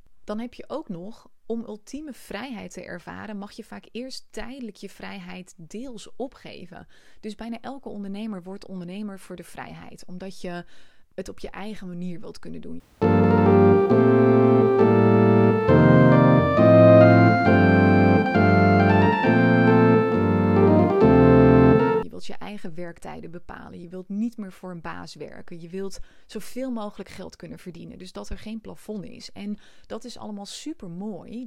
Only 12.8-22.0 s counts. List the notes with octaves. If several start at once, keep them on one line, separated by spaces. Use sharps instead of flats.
G2 F3 A#3 A4
A4
A#4
A4
G4
A#2 A3 C4 G4
A2 G3 A#3 A4
F2 C3 D#3 A#3 C5
D5
A2 F3 C4 D#5
F5
G2 F3 A3 C4 G5
G5
G2 F3 A3 F5
G5
A5
A#5
A5
A#2 F3 A3 C4 G5
A4
G2 F3 A#3
G4
D#4
F4
G4
D2 C3 F3 A3 C4 A4
A#4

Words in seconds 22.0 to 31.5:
Je wilt je eigen werktijden bepalen. Je wilt niet meer voor een baas werken. Je wilt zoveel mogelijk geld kunnen verdienen. Dus dat er geen plafond is. En dat is allemaal super mooi.